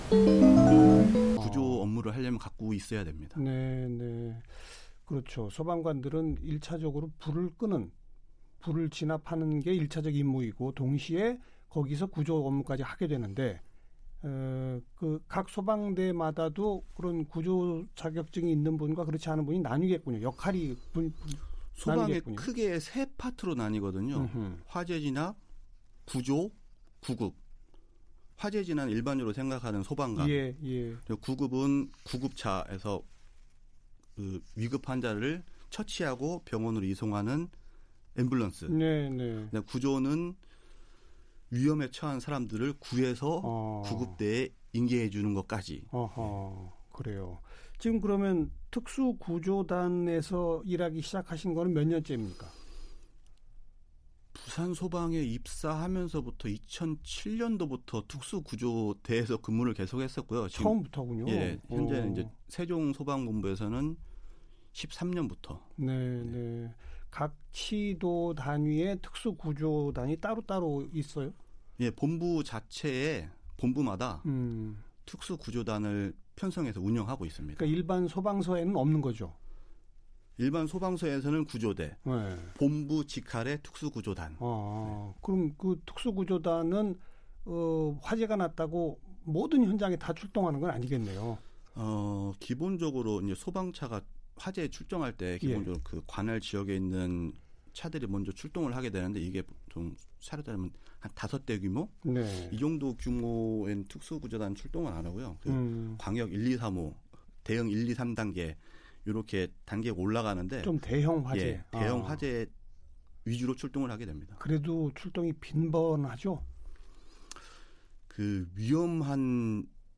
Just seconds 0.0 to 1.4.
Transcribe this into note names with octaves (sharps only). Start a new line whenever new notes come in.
G3 A4
D#4 C5
C4 D#5
B2 E5
F#5
D#4
F#5
G3 E5
A3
A3 B4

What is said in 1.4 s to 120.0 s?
구조 업무를 하려면 갖고 있어야 됩니다. 네, 네. 그렇죠. 소방관들은 일차적으로 불을 끄는 불을 진압하는 게 일차적 임무이고 동시에 거기서 구조 업무까지 하게 되는데 어, 그각 소방대마다도 그런 구조 자격증이 있는 분과 그렇지 않은 분이 나뉘겠군요. 역할이 분, 분, 소방에 크게 세 파트로 나뉘거든요. 음흠. 화재 진압, 구조, 구급. 화재 진압 일반적으로 생각하는 소방관. 예, 예. 구급은 구급차에서 그 위급 환자를 처치하고 병원으로 이송하는 앰뷸런스. 네, 네. 구조는 위험에 처한 사람들을 구해서 어. 구급대에 인계해 주는 것까지. 어허, 그래요. 지금 그러면 특수구조단에서 일하기 시작하신 거는 몇 년째입니까? 부산 소방에 입사하면서부터 2007년도부터 특수구조대에서 근무를 계속했었고요. 처음부터군요. 예, 현재는 오. 이제 세종 소방본부에서는 13년부터. 네, 네. 각 시도 단위의 특수 구조단이 따로따로 있어요? 예, 본부 자체에 본부마다 음. 특수 구조단을 편성해서 운영하고 있습니다. 그러니까 일반 소방서에는 없는 거죠? 일반 소방서에서는 구조대, 네. 본부 직할의 특수구조단. 아, 네. 그럼 그 특수구조단은 어, 화재가 났다고 모든 현장에 다 출동하는 건 아니겠네요. 어, 기본적으로 이제 소방차가 화재에 출동할 때 기본적으로 예. 그 관할 지역에 있는 차들이 먼저 출동을 하게 되는데 이게 보통 차로 따르면 한 다섯 대 규모 네. 이 정도 규모의 특수구조단 출동은 안 하고요. 그 음. 광역 1, 2, 3호 대형 1, 2, 3단계 이렇게 단계가 올라가는데 좀 대형 화재 예, 대형 아. 화재 위주로 출동을 하게 됩니다. 그래도 출동이 빈번하죠. 그 위험한